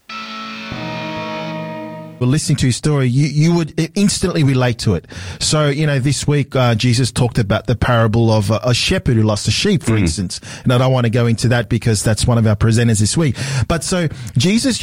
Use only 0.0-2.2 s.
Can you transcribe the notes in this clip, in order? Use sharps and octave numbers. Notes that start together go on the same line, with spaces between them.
A3 C#4 E5
B2 E3 F3 B3 D#4
A#2